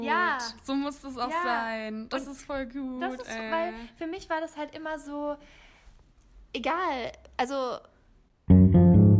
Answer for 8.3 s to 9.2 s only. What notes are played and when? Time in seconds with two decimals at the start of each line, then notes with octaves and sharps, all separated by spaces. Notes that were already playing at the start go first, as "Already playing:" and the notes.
8.50 F#2
8.74 F3
8.94 G#2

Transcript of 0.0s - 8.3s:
Ja. So muss das auch ja. sein. Das Und ist voll gut. Das ist, ey. weil für mich war das halt immer so, egal, also